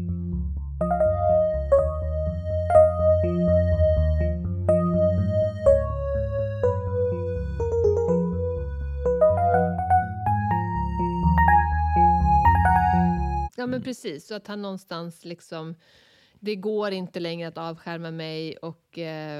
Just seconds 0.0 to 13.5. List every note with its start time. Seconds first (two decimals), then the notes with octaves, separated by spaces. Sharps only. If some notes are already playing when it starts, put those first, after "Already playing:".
Already playing: F#2 F3
0.09 F2
0.32 C#2
0.57 C#2
0.81 F3 D#5
0.91 F5
1.00 D#5
1.06 F#2
1.29 F3
1.54 C#2
1.72 C#5
1.78 D#2 D#5
2.02 D#2
2.27 F2
2.50 F2
2.70 F5
2.75 F2 D#5
2.99 F2
3.24 F3
3.48 F2
3.72 D#2
3.97 D#2
4.21 F3
4.45 F#2
4.69 F3 D#5
4.94 F#2
5.18 G#2
5.42 G#2
5.66 C#2 C#5
5.90 C#2
6.15 G#2
6.39 G#2
6.63 F#2 B4
6.87 F#2
7.12 F3
7.36 C#2
7.59 F2 A#4
7.72 A#4
7.84 F2 G#4
7.97 A#4
8.08 F3 B4
8.33 F2
8.57 C#2
8.81 C#2
9.05 F3 B4
9.21 D#5
9.30 F#2
9.37 F5
9.54 F3 F#5
9.78 F2 F#5
9.90 F#5
10.02 G#2
10.26 G#2 G#5
10.51 F3 A#5
10.75 C#2
10.99 F3
11.23 D#2
11.38 A#5
11.47 D#2 G#5
11.72 D#2
11.96 F3
12.21 C#2
12.45 F2 A#5
12.55 G#5
12.65 F2 F#5
12.76 G#5
12.93 F3
13.17 C#2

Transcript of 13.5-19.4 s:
Ja, men precis. Så att han någonstans liksom... Det går inte längre att avskärma mig och